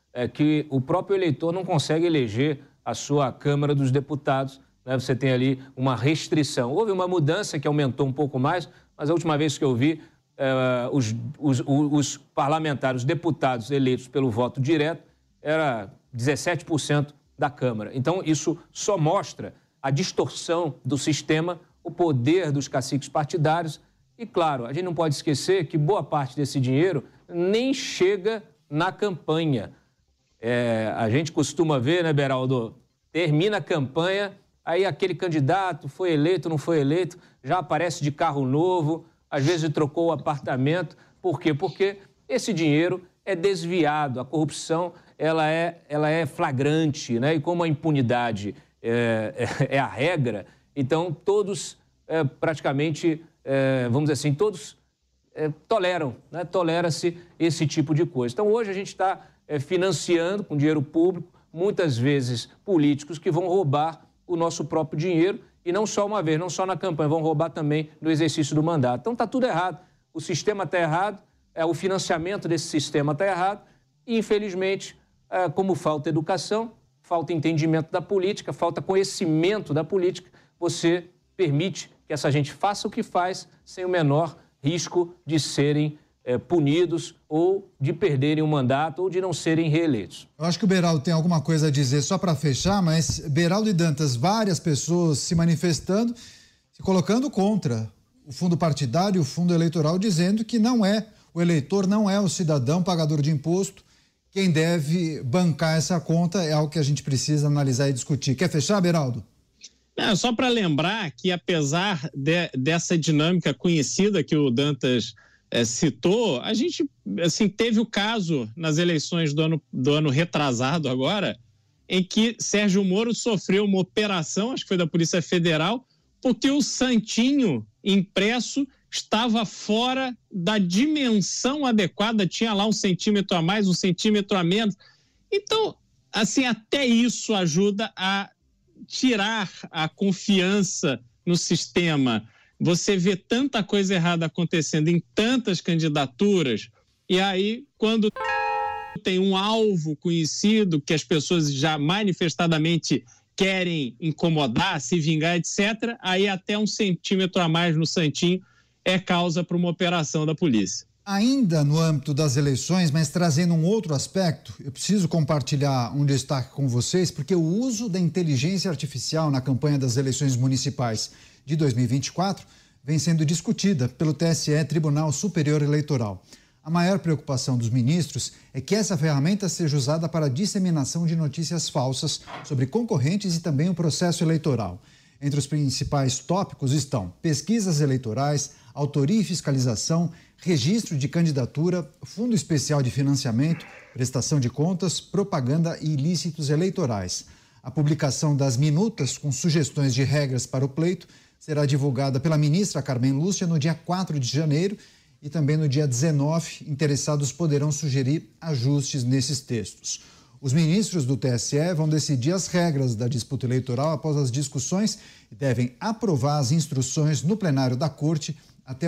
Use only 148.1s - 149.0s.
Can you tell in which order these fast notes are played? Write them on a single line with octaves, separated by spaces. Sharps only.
C5 A4 A#5 G#5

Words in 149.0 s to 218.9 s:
tem um alvo conhecido que as pessoas já manifestadamente querem incomodar, se vingar, etc., aí até um centímetro a mais no Santinho é causa para uma operação da polícia. Ainda no âmbito das eleições, mas trazendo um outro aspecto, eu preciso compartilhar um destaque com vocês, porque o uso da inteligência artificial na campanha das eleições municipais de 2024 vem sendo discutida pelo TSE, Tribunal Superior Eleitoral. A maior preocupação dos ministros é que essa ferramenta seja usada para a disseminação de notícias falsas sobre concorrentes e também o processo eleitoral. Entre os principais tópicos estão pesquisas eleitorais, autoria e fiscalização, registro de candidatura, fundo especial de financiamento, prestação de contas, propaganda e ilícitos eleitorais. A publicação das minutas com sugestões de regras para o pleito será divulgada pela ministra Carmen Lúcia no dia 4 de janeiro e também no dia 19. Interessados poderão sugerir ajustes nesses textos. Os ministros do TSE vão decidir as regras da disputa eleitoral após as discussões e devem aprovar as instruções no plenário da Corte até